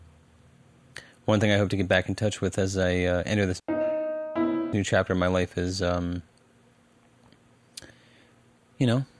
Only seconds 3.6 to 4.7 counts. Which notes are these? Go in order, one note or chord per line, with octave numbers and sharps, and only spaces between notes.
D#4
E4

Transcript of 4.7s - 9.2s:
new chapter in my life is, um, you know,